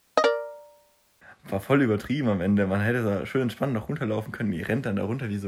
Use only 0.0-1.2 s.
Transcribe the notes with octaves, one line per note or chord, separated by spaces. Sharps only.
D#5
A#4 D5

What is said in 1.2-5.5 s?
war voll übertrieben am Ende. Man hätte da schön entspannt noch runterlaufen können, ihr rennt dann da runter wie so